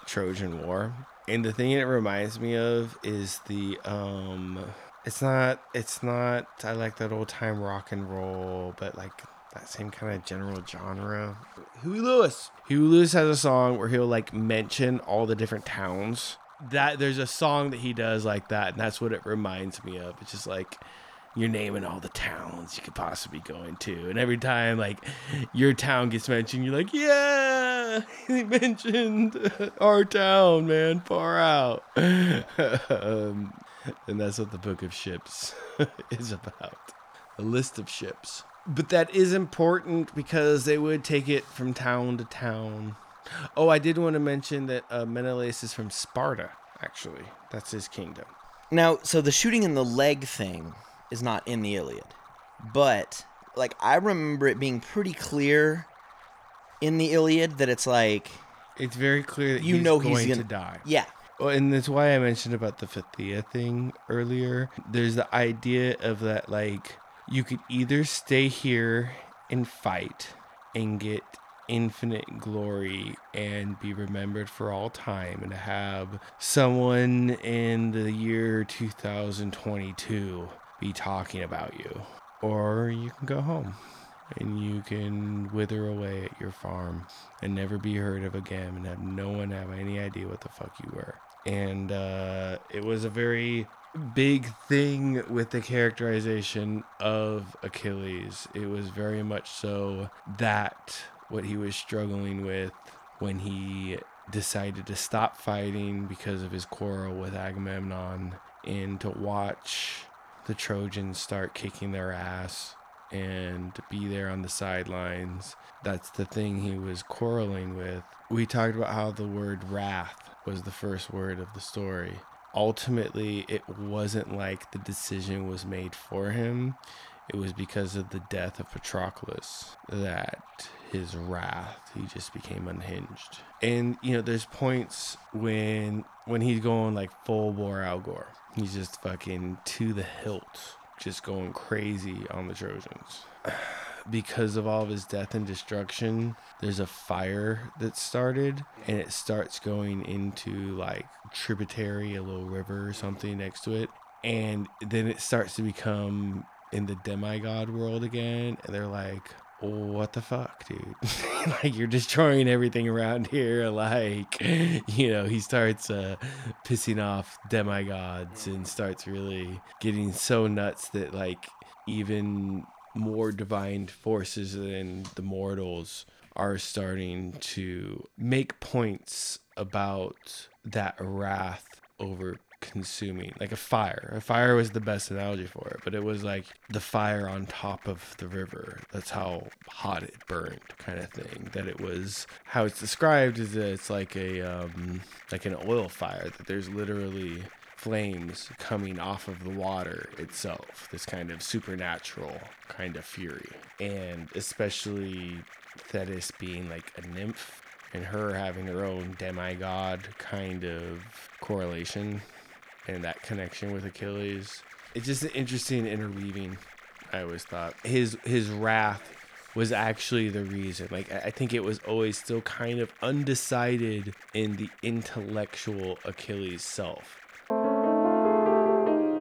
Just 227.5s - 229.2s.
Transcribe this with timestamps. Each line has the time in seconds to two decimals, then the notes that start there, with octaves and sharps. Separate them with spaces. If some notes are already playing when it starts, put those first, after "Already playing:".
Already playing: A3 C4
227.64 C#4
227.84 D#4
228.04 F4
228.25 G#4
228.46 G4
228.66 G4
228.86 D#4